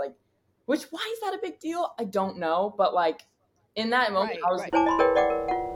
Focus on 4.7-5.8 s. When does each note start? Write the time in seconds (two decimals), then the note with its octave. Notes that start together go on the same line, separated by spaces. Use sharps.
4.73 E4 C5 C#5 G#5 A5 D6
4.86 D#5 B5 C6
4.99 G#4 A#4 B4 C#5 D#5 G5
5.15 D5 D#5 F#5 G5 D6
5.30 A#4
5.48 F4 F#5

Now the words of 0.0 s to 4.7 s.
Like, which why is that a big deal? I don't know, but like in that moment, right, I was right.